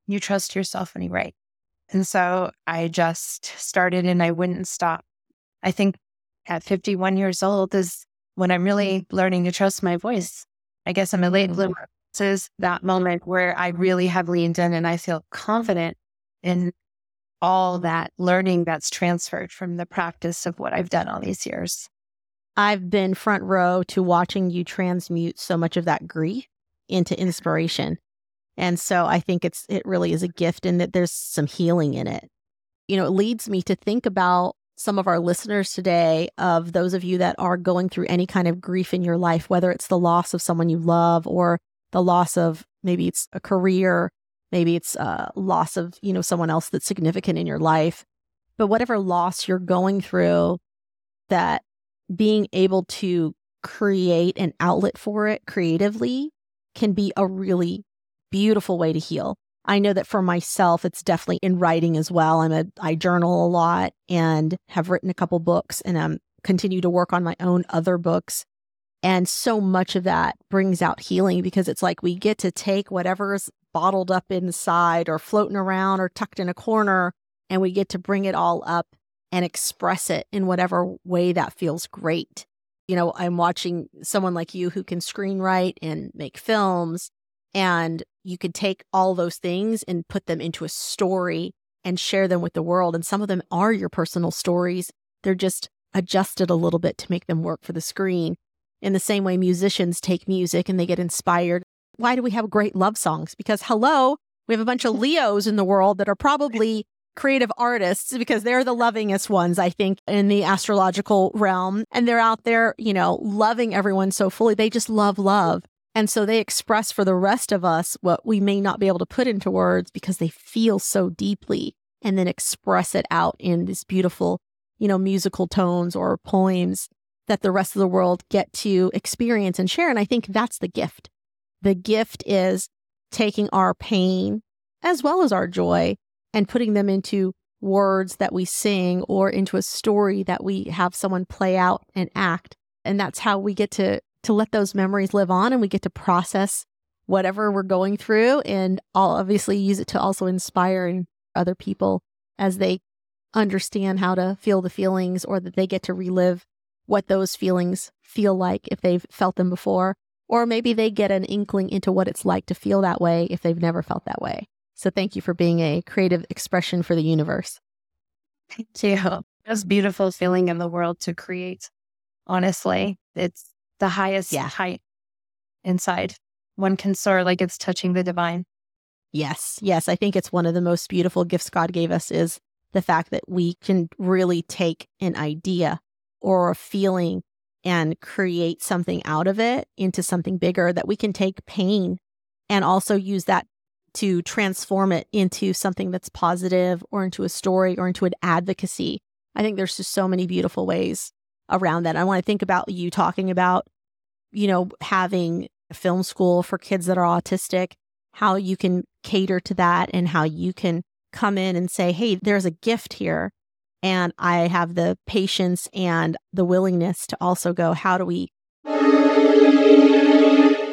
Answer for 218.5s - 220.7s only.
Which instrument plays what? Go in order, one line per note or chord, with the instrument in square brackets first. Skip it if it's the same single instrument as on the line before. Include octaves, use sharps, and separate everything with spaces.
[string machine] C#4 D4 G#4 A4 D#5